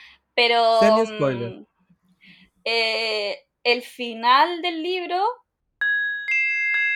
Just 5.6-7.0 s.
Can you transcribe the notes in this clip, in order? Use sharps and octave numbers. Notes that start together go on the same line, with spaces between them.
G#6
C7 E7
G#6